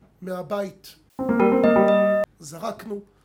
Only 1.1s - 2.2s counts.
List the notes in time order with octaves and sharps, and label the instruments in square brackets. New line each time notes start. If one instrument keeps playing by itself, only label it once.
[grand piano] C4
A#3
[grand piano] G3 [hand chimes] A#4
[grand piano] C4
[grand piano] A#3 [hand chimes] D#5
[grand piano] G3
[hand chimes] D#5